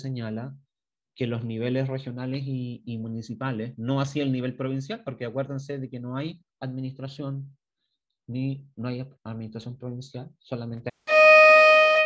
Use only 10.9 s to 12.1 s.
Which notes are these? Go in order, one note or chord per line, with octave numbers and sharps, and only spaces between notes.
D#5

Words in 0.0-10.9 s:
señala que los niveles regionales y, y, municipales, no así el nivel provincial, porque acuérdense de que no hay administración ni no hay administración provincial, solamente